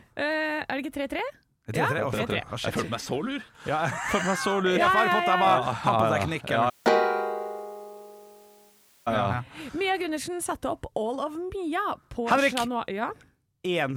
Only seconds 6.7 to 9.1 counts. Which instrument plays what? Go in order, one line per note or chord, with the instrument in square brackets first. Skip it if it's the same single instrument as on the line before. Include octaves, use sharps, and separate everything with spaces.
[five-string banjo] G#3 F#4 [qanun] G4 A#4 B4